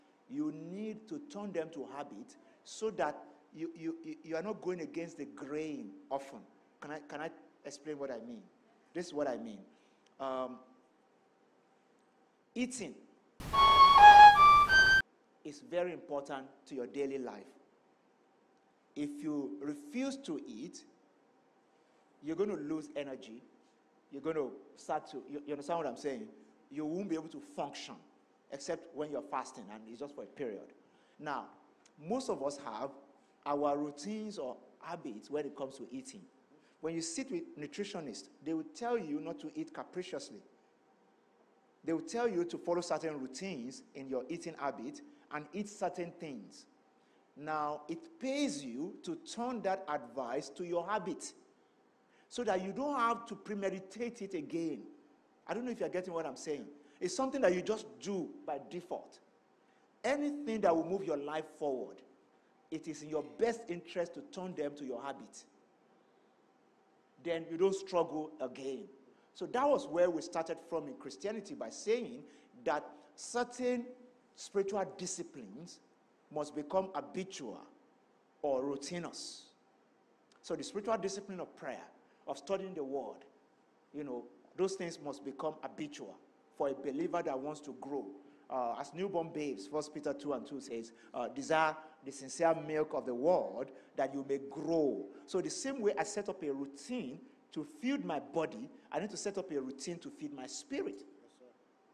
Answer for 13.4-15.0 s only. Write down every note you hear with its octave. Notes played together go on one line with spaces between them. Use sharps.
C#6
G#5
D6
G6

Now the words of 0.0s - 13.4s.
you need to turn them to habit so that you, you, you- are not going against the grain often. Can I, can I explain what I mean? This is what I mean. Um, eating